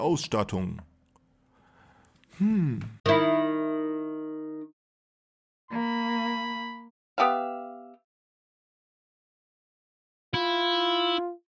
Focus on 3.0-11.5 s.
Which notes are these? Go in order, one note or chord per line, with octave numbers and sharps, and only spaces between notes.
D#3 E4
A#3 B5
B3 G4 E5 F5
E4 F4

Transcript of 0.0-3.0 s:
Ausstattung. Hm,